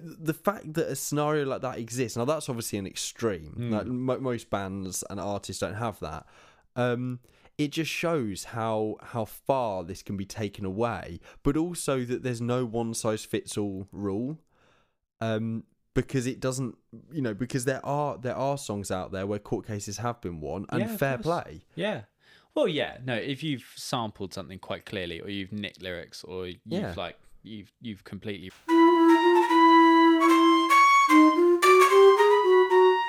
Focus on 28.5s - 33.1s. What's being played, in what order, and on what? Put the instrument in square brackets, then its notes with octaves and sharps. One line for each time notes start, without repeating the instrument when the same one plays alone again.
[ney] E4 [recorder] B5
[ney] F4
E4
[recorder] A#5
[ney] F4
[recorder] A5
A#5
[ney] E4 [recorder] B5
[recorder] C#6
C6
C#6
[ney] D#4 [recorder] C6
[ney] F4
[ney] F#4 [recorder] D6
[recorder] C#6
[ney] G4 [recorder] C6
[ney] G#4 [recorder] A#5
[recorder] B5
[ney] F#4
[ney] F#4 [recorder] A#5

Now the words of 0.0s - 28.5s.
the fact that a scenario like that exists now that's obviously an extreme. Like mo most bands and artists don't have that. Um, it just shows how how far this can be taken away, but also that there's no one size fits all rule. Um, because it doesn't you know because there are there are songs out there where court cases have been won and Yeah, fair play Yeah. Well, yeah. No, if you've sampled something quite clearly, or you've nicked lyrics, or you've Yeah. like you've you've completely